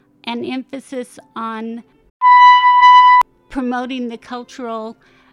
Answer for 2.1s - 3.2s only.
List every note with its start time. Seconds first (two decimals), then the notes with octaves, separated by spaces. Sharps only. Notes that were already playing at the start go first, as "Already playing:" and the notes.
2.23 B5
2.80 B5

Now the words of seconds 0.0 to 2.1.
an emphasis on